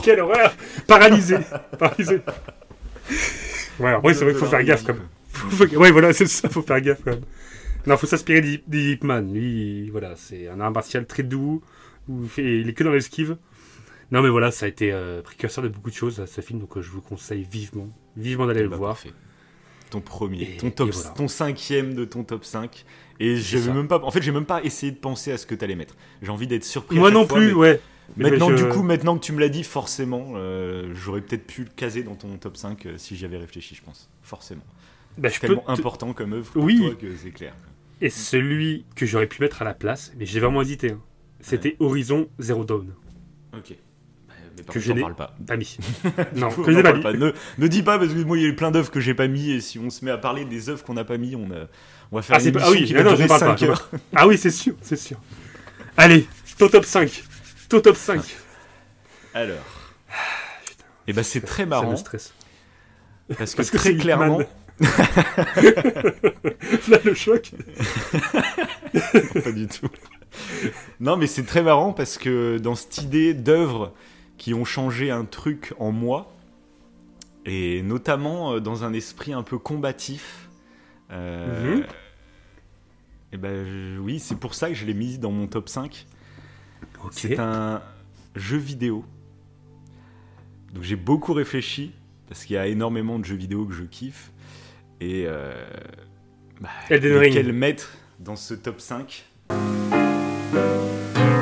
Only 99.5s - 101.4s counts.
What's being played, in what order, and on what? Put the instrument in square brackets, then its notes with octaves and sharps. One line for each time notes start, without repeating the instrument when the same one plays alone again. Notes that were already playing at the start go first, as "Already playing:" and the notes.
Already playing: [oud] G#2 [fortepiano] C3 F3 G#3
[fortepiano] D3 G#3 D4 F4 G#4
D#3 G3 B3
[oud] B2 [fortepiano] D3 G#3 C4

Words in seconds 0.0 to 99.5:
Quelle horreur Paralysé. Paralysé. Ouais, après, c'est vrai qu'il faut faire gaffe, quand même. Faut- Ouais, voilà, c'est ça, faut faire gaffe, quand même. Non, faut s'inspirer d'Hip- d'Hip Man. Lui, voilà, c'est un art martial très doux, où il, fait- il est que dans l'esquive. Non, mais voilà, ça a été euh, précurseur de beaucoup de choses, ce film, donc euh, je vous conseille vivement, vivement d'aller le Bah, voir. parfait. Ton premier, Et- ton top, voilà. ton cinquième de ton top 5. Et j'avais même pas, en fait, j'ai même pas essayé de penser à ce que t'allais mettre. J'ai envie d'être surpris. Moi non fois, plus, mais ouais. Maintenant, je- du coup, maintenant que tu me l'as dit, forcément, euh, j'aurais peut-être pu le caser dans ton top 5 euh, si j'avais réfléchi, je pense. Forcément. bah, je Tellement te- important comme œuvre pour Oui. toi que c'est clair. Et celui que j'aurais pu mettre à la place, mais j'ai vraiment hésité, hein, c'était Horizon Zero Dawn. Ok. Bah, Mais par Que je n'ai parle pas. Pas mis. non, coup, que j'ai en pas mis. pas. Ne, ne dis pas parce que moi il y a eu plein d'œuvres que j'ai pas mis et si on se met à parler des œuvres qu'on n'a pas mis, on, a, on va faire Ah, une émission ah oui, qui non, va non, je durer parle pas, 5 je heures. Ah oui, c'est sûr, c'est sûr. Allez, ton top 5. Ton top 5. Alors. Et bah c'est très marrant Ça me stresse. parce que, Parce que très clairement, Là, le choc. pas du tout. Non, mais c'est très marrant parce que dans cette idée d'œuvres qui ont changé un truc en moi, et notamment euh, dans un esprit un peu combatif, euh, Mhm. Et ben je- oui, c'est pour ça que je l'ai mis dans mon top 5. Ok. C'est un jeu vidéo. Donc j'ai beaucoup réfléchi parce qu'il y a énormément de jeux vidéo que je kiffe. Et euh, bah, lequel mettre dans ce top 5